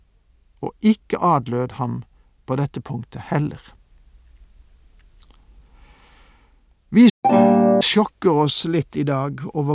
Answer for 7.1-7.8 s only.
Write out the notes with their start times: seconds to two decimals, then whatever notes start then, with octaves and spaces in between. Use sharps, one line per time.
7.25 G5
7.29 A#2 G3 A#3 D4 A5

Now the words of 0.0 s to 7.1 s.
og ikke adlød ham på dette punktet heller. Vi